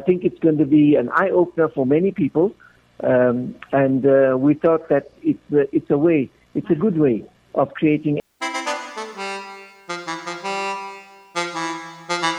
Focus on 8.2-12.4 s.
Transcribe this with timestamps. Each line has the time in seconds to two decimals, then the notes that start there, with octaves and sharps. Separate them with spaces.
8.41 C4 E4
8.53 C4 E4
8.66 B3 D4
8.97 A3
9.15 G3
9.89 F3
10.07 E3
10.26 F3
10.44 G3
11.36 F3
11.55 E3
12.10 F3
12.23 E3